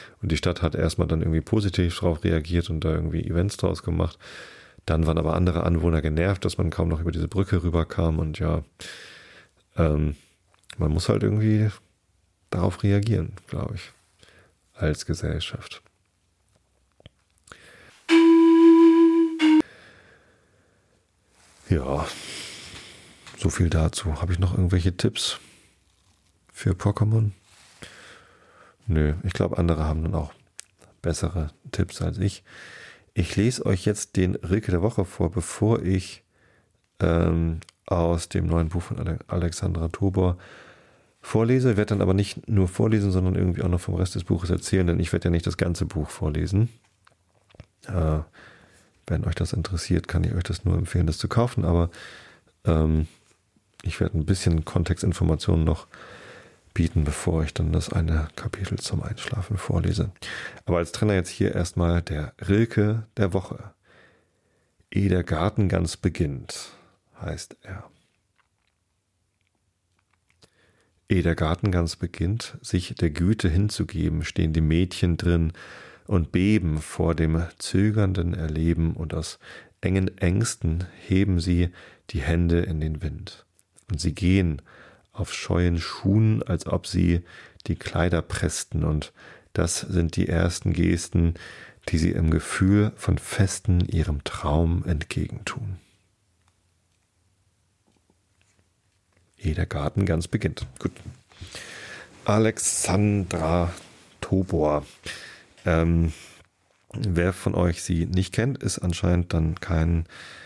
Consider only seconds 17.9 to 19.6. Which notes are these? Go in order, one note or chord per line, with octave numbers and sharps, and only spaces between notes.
E4
D#4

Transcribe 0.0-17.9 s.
und die Stadt hat erstmal dann irgendwie positiv darauf reagiert und da irgendwie Events draus gemacht. Dann waren aber andere Anwohner genervt, dass man kaum noch über diese Brücke rüberkam und ja, ähm, man muss halt irgendwie darauf reagieren, glaube ich, als Gesellschaft.